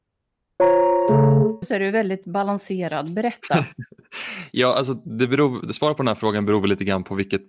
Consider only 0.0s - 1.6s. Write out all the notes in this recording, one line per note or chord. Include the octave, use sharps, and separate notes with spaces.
F4 C5 C#5 A#5
C#3 A3 A4